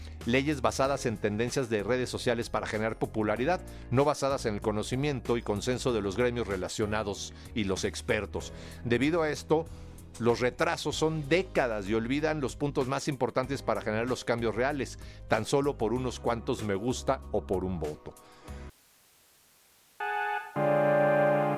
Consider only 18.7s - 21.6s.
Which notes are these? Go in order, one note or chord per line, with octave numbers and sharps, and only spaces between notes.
G#4 F#5 A5
D3 G#3 F4 C#5 D5 G5